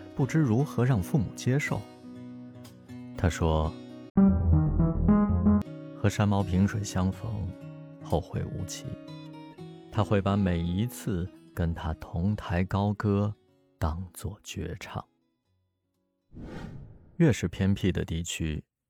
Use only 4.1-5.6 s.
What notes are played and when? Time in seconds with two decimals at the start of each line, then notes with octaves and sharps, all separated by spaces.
4.17 G3
4.28 E2
4.40 E2
4.53 D#3
4.67 E1
4.79 E3
4.95 E1
5.08 G#3
5.29 F2
5.46 G#3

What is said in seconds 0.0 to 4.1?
不知如何让父母接受。他说，